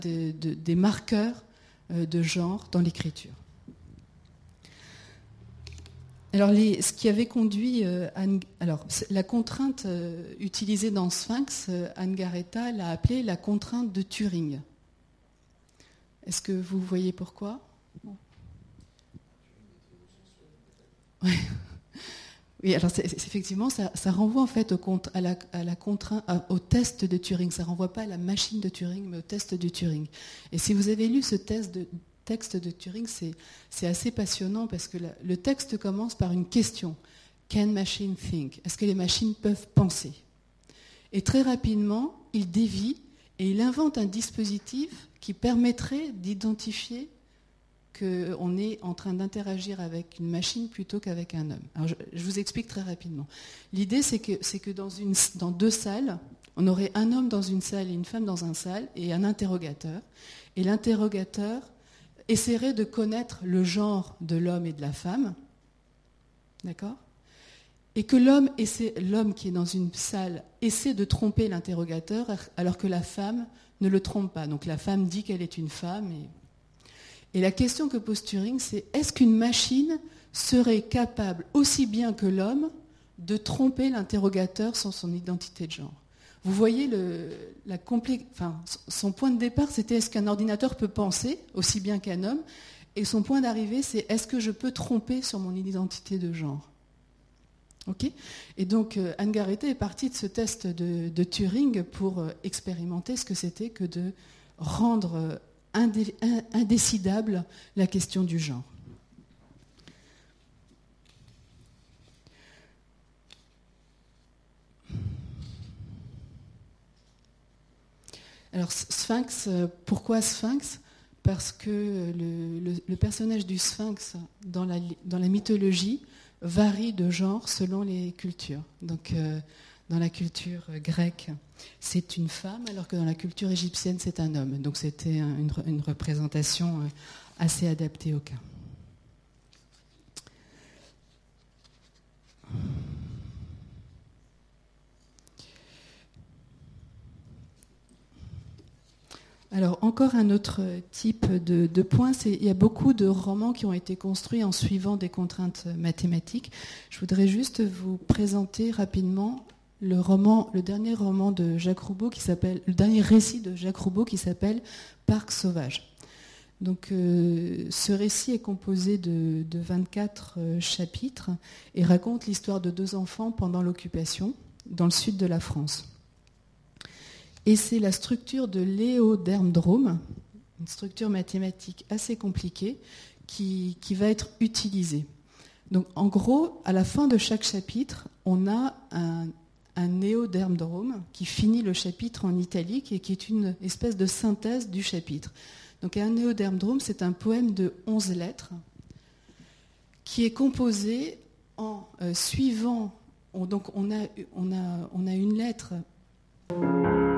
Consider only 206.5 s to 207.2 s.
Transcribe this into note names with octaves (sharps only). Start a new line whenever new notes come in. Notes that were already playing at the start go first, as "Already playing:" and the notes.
Already playing: F3
C#3
C#2